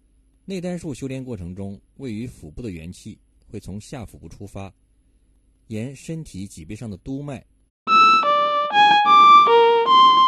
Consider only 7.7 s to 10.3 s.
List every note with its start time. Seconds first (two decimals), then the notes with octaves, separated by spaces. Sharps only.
7.90 E6
8.25 D5
8.73 G#5
9.07 D6
9.49 A#4
9.88 C6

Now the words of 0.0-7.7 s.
内丹术修炼过程中，位于腹部的元气会从下腹部出发，沿身体脊背上的督脉